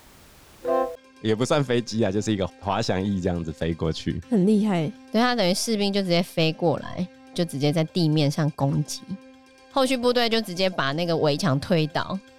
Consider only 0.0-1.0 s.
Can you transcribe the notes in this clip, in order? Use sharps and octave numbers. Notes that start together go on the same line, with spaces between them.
C4 F4 B4 C5 E5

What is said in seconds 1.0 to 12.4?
也不算飞机啊，就是一个滑翔翼这样子飞过去，很厉害。对，他等于士兵就直接飞过来，就直接在地面上攻击，后续部队就直接把那个围墙推倒，